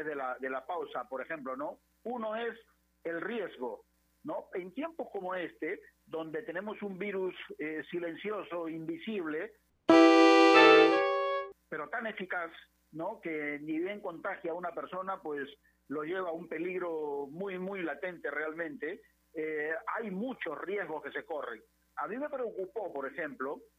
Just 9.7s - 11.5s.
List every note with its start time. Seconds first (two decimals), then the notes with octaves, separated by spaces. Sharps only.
9.90 E4 G4 B4
10.54 D#3 A4
10.91 C#5